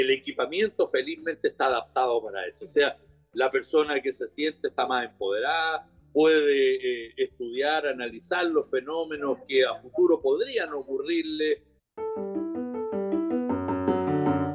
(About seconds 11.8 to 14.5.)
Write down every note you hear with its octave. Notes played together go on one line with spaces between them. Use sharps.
A4
G3
E4
B3
A4
G3
E4
B3
F#2
F#2
F#3
D3
F#2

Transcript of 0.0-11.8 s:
el equipamiento felizmente está adaptado para eso. O sea, la persona que se siente está más empoderada, puede eh, estudiar, analizar los fenómenos que a futuro podrían ocurrirle,